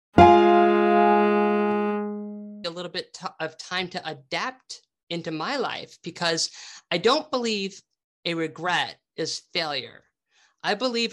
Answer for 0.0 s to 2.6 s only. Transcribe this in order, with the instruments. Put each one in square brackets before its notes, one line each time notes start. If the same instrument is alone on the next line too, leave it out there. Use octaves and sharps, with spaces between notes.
[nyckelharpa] G#3 [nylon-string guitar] F4 [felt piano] F5 G#5